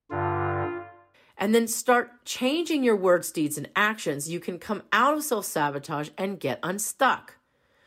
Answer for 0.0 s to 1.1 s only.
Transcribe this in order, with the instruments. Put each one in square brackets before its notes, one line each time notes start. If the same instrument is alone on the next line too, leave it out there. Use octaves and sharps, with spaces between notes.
[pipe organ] G2 D3 F4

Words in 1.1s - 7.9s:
And then start changing your words, deeds, and actions. You can come out of self sabotage and get unstuck.